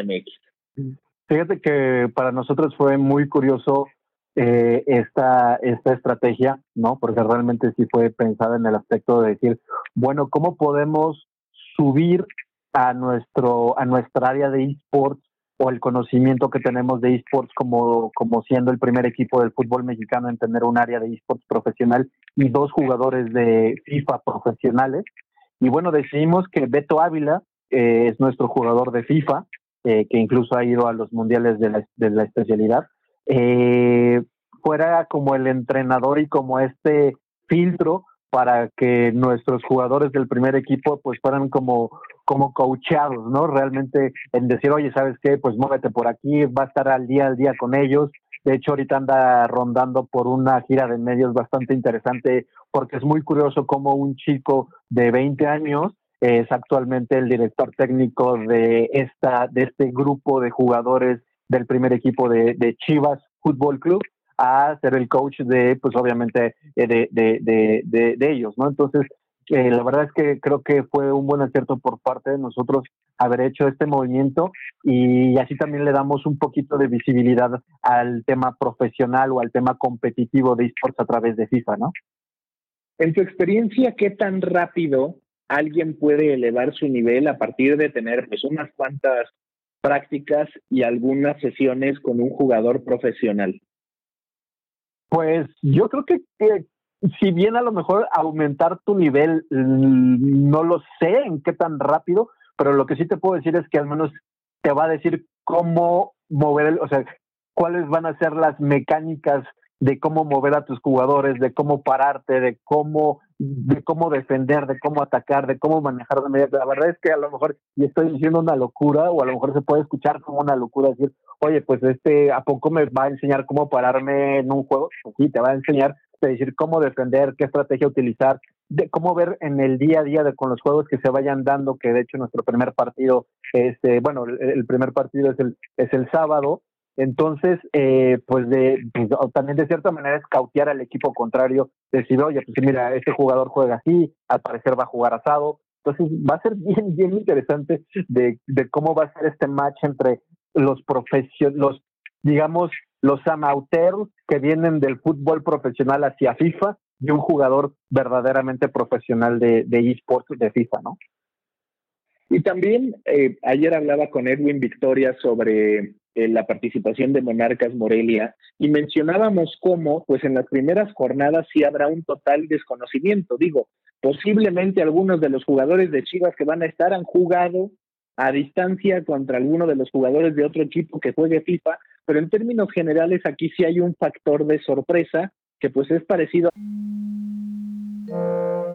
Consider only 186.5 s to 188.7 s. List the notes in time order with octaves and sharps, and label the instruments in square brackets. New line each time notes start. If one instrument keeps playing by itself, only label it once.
[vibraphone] G#3
[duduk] F3 [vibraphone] A#4 D#5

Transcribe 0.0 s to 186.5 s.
MX. Fíjate que para nosotros fue muy curioso eh, esta, esta estrategia, ¿no? Porque realmente sí fue pensada en el aspecto de decir, bueno, ¿cómo podemos subir a nuestro a nuestra área de esports o el conocimiento que tenemos de esports como, como siendo el primer equipo del fútbol mexicano en tener un área de esports profesional y dos jugadores de FIFA profesionales. Y bueno, decidimos que Beto Ávila eh, es nuestro jugador de FIFA, eh, que incluso ha ido a los mundiales de la, de la especialidad, eh, fuera como el entrenador y como este filtro para que nuestros jugadores del primer equipo pues fueran como como coachados, ¿no? Realmente en decir, oye, ¿sabes qué? Pues muévete por aquí, va a estar al día al día con ellos. De hecho, ahorita anda rondando por una gira de medios bastante interesante porque es muy curioso cómo un chico de 20 años es actualmente el director técnico de esta de este grupo de jugadores del primer equipo de, de Chivas Fútbol Club a ser el coach de, pues obviamente, eh, de, de, de, de ellos, ¿no? Entonces, eh, la verdad es que creo que fue un buen acierto por parte de nosotros haber hecho este movimiento y así también le damos un poquito de visibilidad al tema profesional o al tema competitivo de esports a través de FIFA, ¿no? En tu experiencia, ¿qué tan rápido alguien puede elevar su nivel a partir de tener pues unas cuantas prácticas y algunas sesiones con un jugador profesional? Pues yo creo que, si bien a lo mejor aumentar tu nivel, mm, no lo sé en qué tan rápido, pero lo que sí te puedo decir es que al menos te va a decir cómo mover, o sea, cuáles van a ser las mecánicas de cómo mover a tus jugadores, de cómo pararte, de cómo, de cómo defender, de cómo atacar, de cómo manejar de media. La verdad es que a lo mejor, y estoy diciendo una locura, o a lo mejor se puede escuchar como una locura decir, oye, pues este, ¿a poco me va a enseñar cómo pararme en un juego? Pues sí, te va a enseñar decir cómo defender, qué estrategia utilizar, de cómo ver en el día a día de, con los juegos que se vayan dando, que de hecho nuestro primer partido, este, bueno, el, primer partido es el, es el sábado, entonces, eh, pues, de, pues, también de cierta manera es cautear al equipo contrario, decir, oye, pues mira, este jugador juega así, al parecer va a jugar asado, entonces va a ser bien, bien interesante de, de cómo va a ser este match entre los profesionales, los, digamos, los amateurs que vienen del fútbol profesional hacia FIFA y un jugador verdaderamente profesional de, de esports de FIFA, ¿no? Y también eh, ayer hablaba con Edwin Victoria sobre eh, la participación de Monarcas Morelia y mencionábamos cómo, pues en las primeras jornadas sí habrá un total desconocimiento. Digo, posiblemente algunos de los jugadores de Chivas que van a estar han jugado a distancia contra alguno de los jugadores de otro equipo que juegue FIFA, pero en términos generales aquí sí hay un factor de sorpresa que pues es parecido